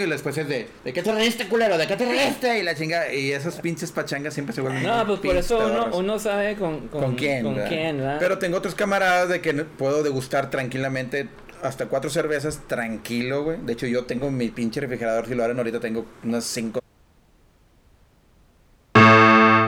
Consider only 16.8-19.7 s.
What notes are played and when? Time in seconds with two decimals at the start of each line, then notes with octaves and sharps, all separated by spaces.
18.95 A2